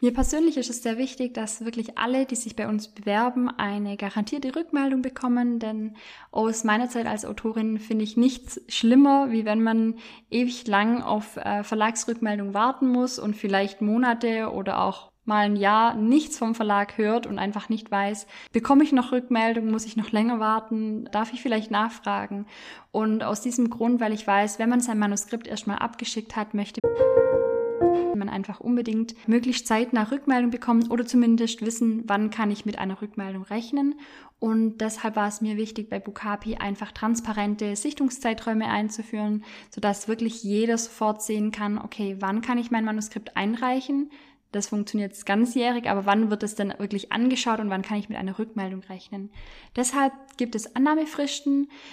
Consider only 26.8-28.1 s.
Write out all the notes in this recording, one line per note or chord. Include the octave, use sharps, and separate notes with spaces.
A#4
C5
A#4
A#4
F4